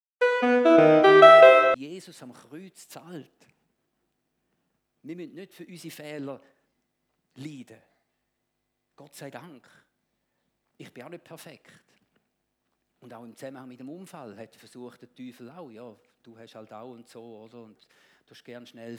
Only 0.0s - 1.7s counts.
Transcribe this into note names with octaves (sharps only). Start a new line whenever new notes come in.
B4
B3
E4
D#3
G4
E5
C5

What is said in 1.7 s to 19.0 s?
Jesus am Kreuz gezahlt. Wir müssen nicht für unsere Fehler leiden. Gott sei Dank. Ich bin auch nicht perfekt. Und auch im Zusammenhang mit dem Unfall hat versucht der Teufel auch, ja, du hast halt auch und so, oder? Und du hast gern schnell